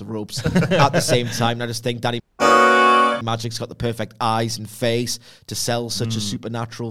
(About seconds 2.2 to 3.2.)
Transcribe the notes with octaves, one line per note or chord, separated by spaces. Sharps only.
A#3 B3 C#4 D#4 F#4 D5